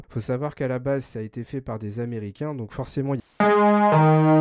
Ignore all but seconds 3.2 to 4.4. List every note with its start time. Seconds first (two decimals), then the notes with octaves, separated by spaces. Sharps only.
3.40 G#3
3.92 D#3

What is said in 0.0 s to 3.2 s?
Faut savoir qu'à la base, ça a été fait par des Américains, donc forcément, il